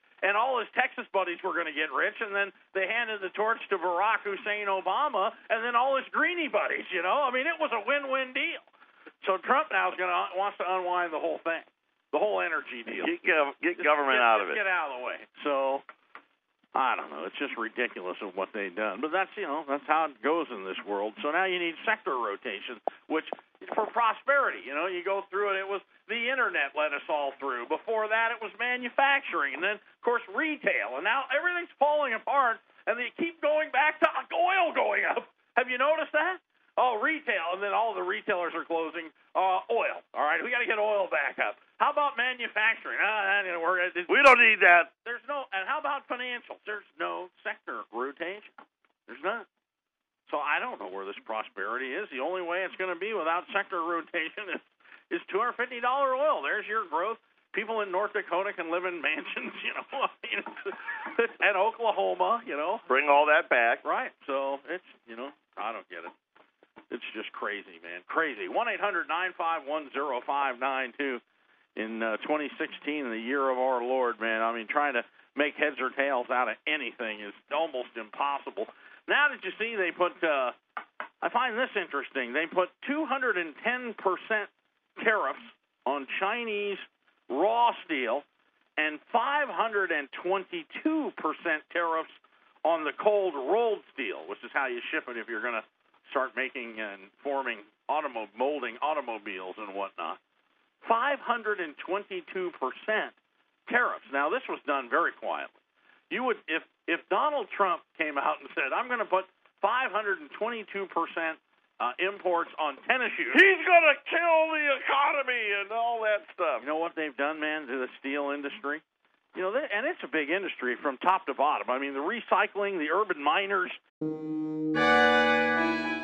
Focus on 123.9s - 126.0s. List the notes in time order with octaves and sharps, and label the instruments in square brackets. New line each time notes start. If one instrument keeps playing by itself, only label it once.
[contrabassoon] D#3
[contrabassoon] D#2 [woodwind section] B4 G#5 [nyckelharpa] D5 F#5
[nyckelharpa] E4 G#5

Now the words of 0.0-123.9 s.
And all his Texas buddies were going to get rich, and then they handed the torch to Barack Hussein Obama, and then all his greenie buddies. You know, I mean, it was a win-win deal. So Trump now is going to wants to unwind the whole thing, the whole energy deal. Get, gov- get government get- out of just it. Get out of the way. So I don't know. It's just ridiculous of what they've done. But that's you know that's how it goes in this world. So now you need sector rotation, which for prosperity. You know, you go through it. It was the internet led us all through. Before that, it was manufacturing, and then of course retail, and now everything's falling apart. And they keep going back to oil going up. Have you noticed that? Oh, retail, and then all the retailers are closing. Uh, oil. All right, we got to get oil back up. How about manufacturing? Ah, that didn't work. We don't need that. there's no, and how about financials? There's no sector rotation. There's none. So I don't know where this prosperity is. The only way it's going to be without sector rotation is is two hundred fifty dollar oil. There's your growth. People in North Dakota can live in mansions, you know, I mean, and Oklahoma, you know, Bring all that back. right? So it's you know, I don't get it. It's just crazy, man, crazy. One eight hundred nine five one zero five nine two in uh, 2016, the year of our Lord, man. I mean, trying to make heads or tails out of anything is almost impossible. Now that you see, they put. Uh, I find this interesting. They put 210 percent tariffs on Chinese raw steel and 522 percent tariffs on the cold rolled steel, which is how you ship it if you're going to start making and forming automo molding automobiles and whatnot. 522 percent tariffs. Now this was done very quietly. You would if if Donald Trump came out and said, "I'm going to put 522 percent uh, imports on tennis shoes," He's gonna kill the economy and all that stuff. you know what they've done, man, to the steel industry? You know, they, and it's a big industry from top to bottom. I mean, the recycling, the urban miners,